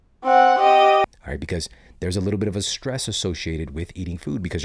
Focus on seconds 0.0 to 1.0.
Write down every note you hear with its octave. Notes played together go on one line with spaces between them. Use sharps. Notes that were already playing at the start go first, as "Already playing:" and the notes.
C4 F#5
G4 D#5